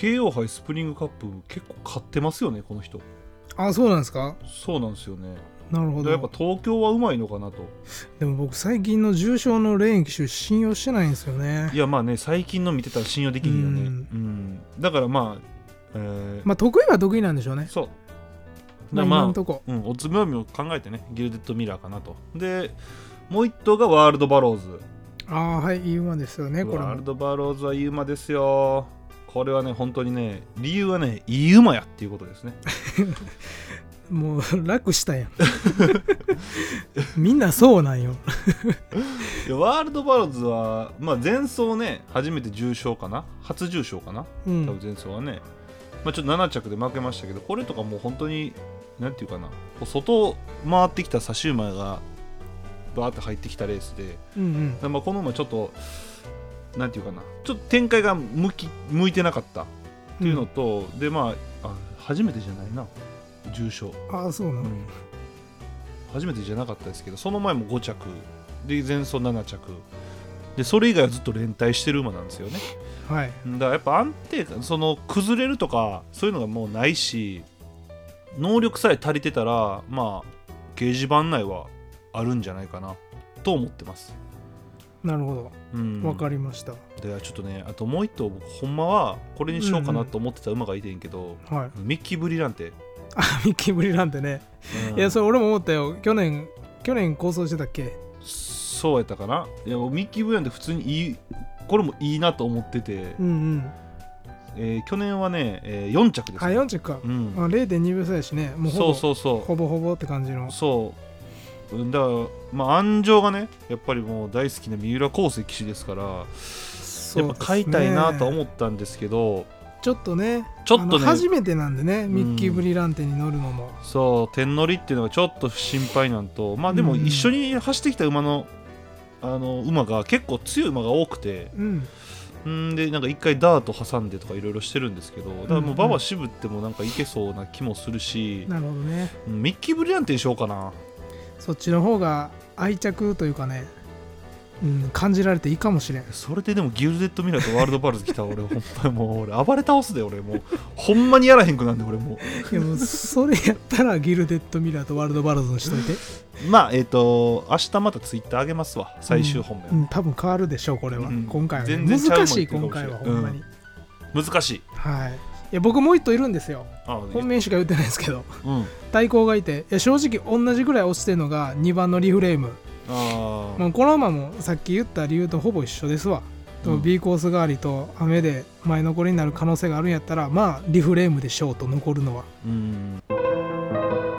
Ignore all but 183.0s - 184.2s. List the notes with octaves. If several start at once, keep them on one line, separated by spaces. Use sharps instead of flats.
A2 C5
B4
C5
E3
E3
A2 D#5
C5
A2 B4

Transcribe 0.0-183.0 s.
KO 杯スプリングカップ結構勝ってますよねこの人。あ、そうなんですか？そうなんですよねなるほでやっぱど。東京はうまいのかなとでも僕最近の重症のレーン機種信用してないんですよねい。やまあね最近の見てたら信用できるよねううんんだからまあ、えーまあ得意は得意なんでしょうね。そうまあ、まあ。うん、おつぼみを考えてね、ギルデッドミラーかなと。で、もう一頭がワールドバローズ。ああ、はい、いい馬ですよね、これも。ワールドバローズはいい馬ですよ。これはね、本当にね、理由はね、いい馬やっていうことですね。もう楽したやん。みんなそうなんよ。いやワールドバローズは、まあ、前走ね、初めて重賞かな？初重賞かな？う多分ん。前走はね、まあ、ちょっと7着で負けましたけど、これとかもう本当に、なんていうかな、外を回ってきた差し馬がバーって入ってきたレースで、うんうん。でまあ、この馬ちょっとなんていうかな？ちょっと展開が向き向いてなかったっていうのと、でまああ初めてじゃないな重賞、ああそうなの、うん。初めてじゃなかったですけどその前も5着。で前走7着。でそれ以外はずっと連帯してる馬なんですよね。はい。だからやっぱ安定感その崩れるとかそういうのがもうないし能力さえ足りてたらまあ掲示板内はあるんじゃないかなと思ってます。なるほど。うん。わかりました、でちょっとねあともう一頭僕ほんまはこれにしようかなと思ってた馬がいてんけど、はい。ミッキーブリランテ、あミッキーブリランテね、うん。いやそれ俺も思ったよ。去年去年構想してたっけ？そうやったかな。いやミッキーブリランテ普通にいいこれもいいなと思ってて、うんうん。えー去年はね、えー4着です、あね、4着か、うん。あ0.2秒差やしね。もうほぼそうそうそう。ほぼほぼって感じの。そう。うんだからまあ安城がねやっぱりもう大好きな三浦航石騎手ですからやっぱ買いたいなとは思ったんですけどちょっとねちょっとね。初めてなんでねミッキーブリランテに乗るのも、そう天乗りっていうのがちょっと心配なんとまあでもうん一緒に走ってきた馬のあの馬が結構強い馬が多くて。うん。んでなんか一回ダート挟んでとかいろいろしてるんですけどだからもううん。馬場渋ってもなんかいけそうな気もするし、なるほどね。うんミッキーブリランテにしようかな。そっちの方が愛着というかね、うん、感じられていいかもしれん。それででもギルデッドミラーとワールドバルズ来たら俺ほんまにもう俺暴れ倒すで俺もうほんまにやらへんくなんで俺もいやもうそれやったらギルデッドミラーとワールドバルズにしといて、うまあえっ、と明日またツイッター上げますわ。最終本命、うん、多分変わるでしょうこれは、うん今回は、ね、全然難しい今回はほんまに、難しい。はい。いや僕もう一頭いるんですよ。あ本命しか言ってないですけど。うん。対抗がいて。いや正直同じぐらい落ちてるのが2番のリフレーム。あもうこの馬もさっき言った理由とほぼ一緒ですわ、とうん。B コース代わりと雨で前残りになる可能性があるんやったらまあリフレームでしょうと残るのは。うん。